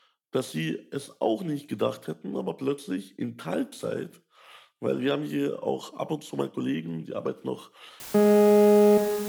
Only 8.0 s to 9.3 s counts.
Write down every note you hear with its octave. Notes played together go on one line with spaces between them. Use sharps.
G#3